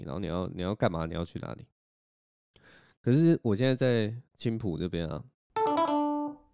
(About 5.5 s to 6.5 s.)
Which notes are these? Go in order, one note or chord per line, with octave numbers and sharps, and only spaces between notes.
A4
D4
E4
D4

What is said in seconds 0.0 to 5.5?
然后你要你要干嘛？你要去哪里？可是我现在在青浦这边啊，